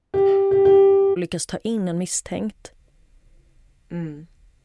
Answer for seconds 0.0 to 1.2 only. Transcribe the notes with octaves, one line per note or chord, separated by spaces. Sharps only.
G4
G4
G4